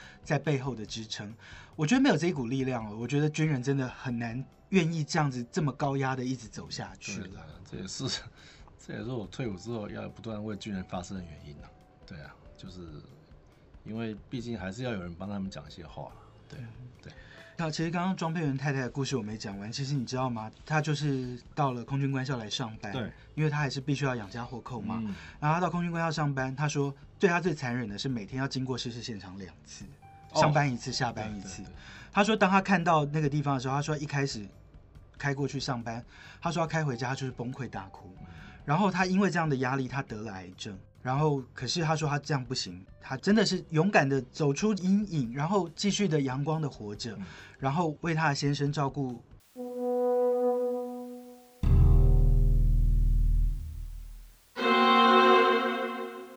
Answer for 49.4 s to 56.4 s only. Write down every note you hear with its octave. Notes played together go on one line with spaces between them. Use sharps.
B3
D#1 C#3
A#3 C4 F#4 C5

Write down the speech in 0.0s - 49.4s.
在背后的支撑。我觉得没有这一股力量哦，我觉得军人真的很难愿意这样子这么高压的一直走下去对了。的，这也是这也是我退伍之后要不断为军人发声的原因呐、对啊，就是因为毕竟还是要有人帮他们讲一些话啦。对啊对，那其实刚刚装配员太太的故事我没讲完，其实你知道吗？她就是到了空军官校来上班，对，因为她还是必须要养家活口嘛。嗯然后她到空军官校上班，她说对她最残忍的是每天要经过失事现场两次，哦上班一次，下班一次。她说当她看到那个地方的时候，她说一开始开过去上班，她说要开回家，她就是崩溃大哭。然后她因为这样的压力，她得了癌症。然后，可是他说他这样不行，他真的是勇敢的走出阴影，然后继续的阳光的活着，然后为他的先生照顾